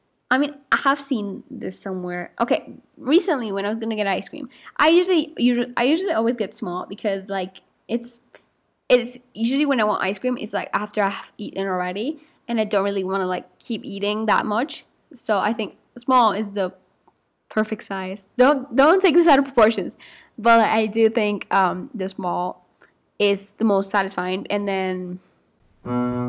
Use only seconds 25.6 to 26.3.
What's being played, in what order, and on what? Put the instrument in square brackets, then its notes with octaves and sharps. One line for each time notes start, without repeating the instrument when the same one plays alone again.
[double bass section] B2